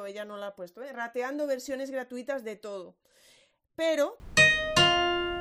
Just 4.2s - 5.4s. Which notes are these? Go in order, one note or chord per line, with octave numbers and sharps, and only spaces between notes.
D#5
F4